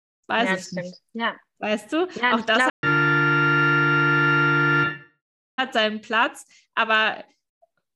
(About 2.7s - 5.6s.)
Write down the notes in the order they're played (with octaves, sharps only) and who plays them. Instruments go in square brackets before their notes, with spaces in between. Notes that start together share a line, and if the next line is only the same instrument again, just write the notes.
[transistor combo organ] D3 F4 A#4 A5 F6